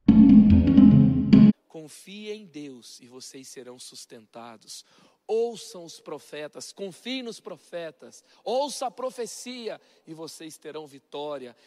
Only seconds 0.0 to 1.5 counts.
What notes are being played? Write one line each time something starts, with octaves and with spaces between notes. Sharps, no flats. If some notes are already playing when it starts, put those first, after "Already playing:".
E1 A3 C#4
G#3 C4
E2
C#4
G#3 C4
C#3
G#3 C4